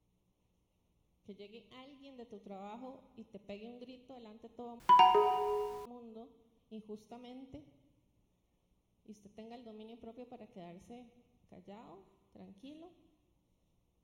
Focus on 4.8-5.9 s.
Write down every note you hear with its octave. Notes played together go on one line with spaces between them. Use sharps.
B5
F#5 A#5
G#4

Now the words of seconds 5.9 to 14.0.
mundo injustamente y usted tenga el dominio propio para quedarse callado, tranquilo